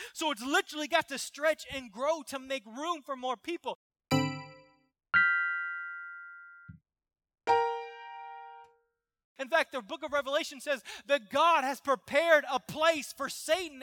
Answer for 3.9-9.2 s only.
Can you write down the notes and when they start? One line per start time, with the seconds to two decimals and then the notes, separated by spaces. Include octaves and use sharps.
4.11 G#1 D3 C4 B5 E6 D7
5.14 F6 G6 B6
7.47 A#4 G5 A#5